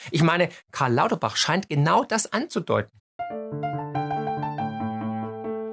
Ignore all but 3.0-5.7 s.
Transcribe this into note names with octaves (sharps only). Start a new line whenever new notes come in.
F5
A3 D5
D3
F5
D3
A5
D3 G5
G5
A3
G5
D3
A5
A2 G5
A2
A2
A3
A3